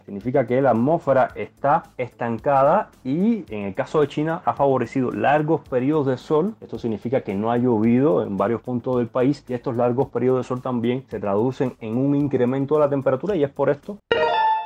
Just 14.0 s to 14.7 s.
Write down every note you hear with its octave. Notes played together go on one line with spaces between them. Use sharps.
A#4
D#5
A#5
F5
A5